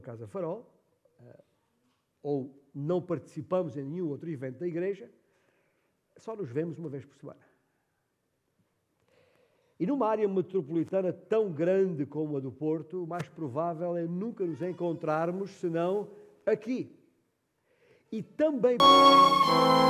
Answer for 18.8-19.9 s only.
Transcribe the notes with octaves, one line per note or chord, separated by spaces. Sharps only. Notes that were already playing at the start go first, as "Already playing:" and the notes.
Already playing: D#3 F#3 C#4 C#6
E3 A3 C4 E4 C6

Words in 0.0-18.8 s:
casa farol, eh, ou não participamos em nenhum outro evento da igreja, só nos vemos uma vez por semana. E numa área metropolitana tão grande como a do Porto, o mais provável é nunca nos encontrarmos senão aqui. E também